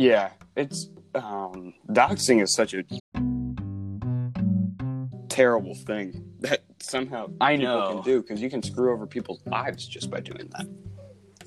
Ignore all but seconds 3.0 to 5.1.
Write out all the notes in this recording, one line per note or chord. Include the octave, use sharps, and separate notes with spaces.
C2 B3
G2
B2
G#2 F#3
C3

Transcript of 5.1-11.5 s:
terrible thing that somehow I know. can do because you can screw over people's lives just by doing that.